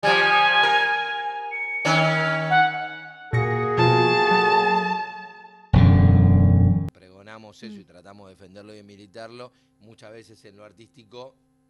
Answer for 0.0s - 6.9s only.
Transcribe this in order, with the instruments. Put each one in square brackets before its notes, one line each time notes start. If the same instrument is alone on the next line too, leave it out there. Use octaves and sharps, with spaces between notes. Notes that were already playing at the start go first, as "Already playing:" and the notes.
[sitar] F3 G3 [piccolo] G#5
[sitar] A#4
[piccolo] C#7
[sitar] D#3 C#4
[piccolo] F#5
[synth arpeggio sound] A#2 A#6 C#7 [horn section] A#3 F#4 G#4
[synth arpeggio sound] B2 F3 F4 [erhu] A5
[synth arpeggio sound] F#3 A4
[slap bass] E1 F#2 D3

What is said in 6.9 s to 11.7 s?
pregonamos eso Mm. y tratamos de defenderlo y de militarlo, muchas veces en lo artístico